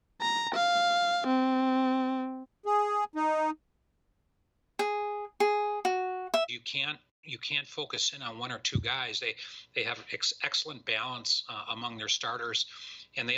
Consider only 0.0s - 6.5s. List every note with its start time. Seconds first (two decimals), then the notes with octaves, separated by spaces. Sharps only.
0.21 A#5
0.54 F5
1.27 C4
2.66 G#4
3.16 D#4
4.79 G#4
5.40 G#4
5.85 F#4
6.34 E5